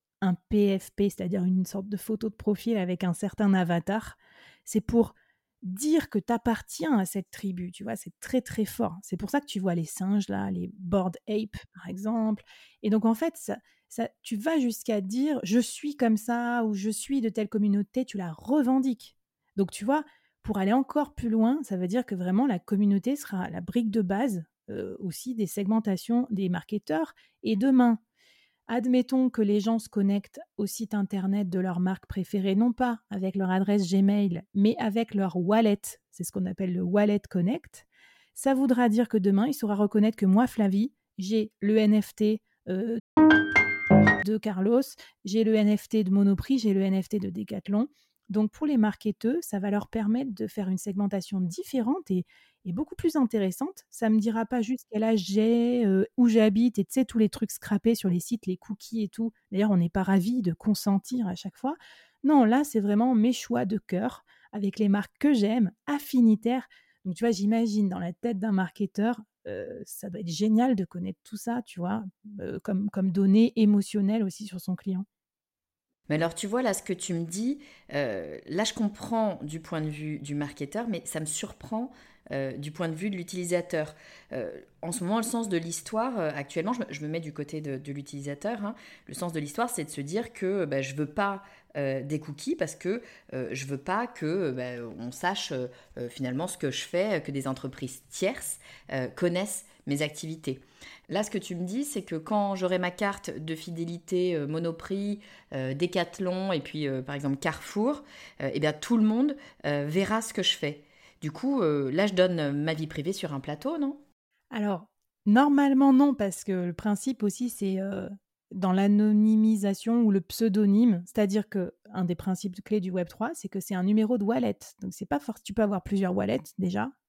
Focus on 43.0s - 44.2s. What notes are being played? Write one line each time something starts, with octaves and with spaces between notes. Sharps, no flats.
D#4
G6
C7
G#1
A#6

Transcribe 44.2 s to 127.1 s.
de Carlos, j'ai le NFT de Monoprix, j'ai le NFT de Decathlon. Donc pour les marketeurs, ça va leur permettre de faire une segmentation différente et, beaucoup plus intéressante. Ça me dira pas juste quel âge j'ai, euh, où j'habite et tu sais tous les trucs scrapés sur les sites, les cookies et tout. D'ailleurs, on n'est pas ravi de consentir à chaque fois. Non, là, c'est vraiment mes choix de cœur avec les marques que j'aime, affinitaires. Donc tu vois, j'imagine dans la tête d'un marketeur, euh, ça doit être génial de connaître tout ça, tu vois, euh, comme, comme données émotionnelles aussi sur son client. Mais alors tu vois là ce que tu me dis, euh, là je comprends du point de vue du marketeur, mais ça me surprend euh, du point de vue de l'utilisateur. Euh, en ce moment, le sens de l'histoire, actuellement, je me, mets du côté de, l'utilisateur, hein. le sens de l'histoire, c'est de se dire que bah, je veux pas des cookies parce que je veux pas que bah, on sache finalement ce que je fais, que des entreprises tierces connaissent mes activités. Là, ce que tu me dis, c'est que quand j'aurai ma carte de fidélité euh, Monoprix, euh, Decathlon et puis euh, par exemple Carrefour, eh bien tout le monde verra ce que je fais. Du coup, là, je donne ma vie privée sur un plateau, non? Alors, normalement non, parce que le principe aussi, c'est dans l'anonymisation ou le pseudonyme, c'est-à-dire que un des principes clés du Web 3, c'est que c'est un numéro de wallet. Donc c'est pas forcément tu peux avoir plusieurs wallets déjà,